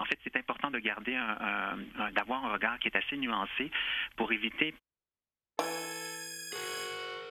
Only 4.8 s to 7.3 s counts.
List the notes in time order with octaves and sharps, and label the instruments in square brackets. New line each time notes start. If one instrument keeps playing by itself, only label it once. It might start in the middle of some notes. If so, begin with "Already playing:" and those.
[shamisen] E3 [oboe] A4 [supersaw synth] G#6 D#7
[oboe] F#4 [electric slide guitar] G#4 A#4